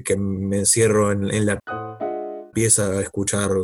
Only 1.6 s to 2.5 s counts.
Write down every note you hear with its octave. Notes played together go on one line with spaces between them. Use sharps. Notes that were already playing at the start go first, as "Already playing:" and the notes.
A2 C5 F#5 D#6 F#6
G#3 D4 F4 D#5 E5 F#5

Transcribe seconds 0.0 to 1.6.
que me encierro en, en la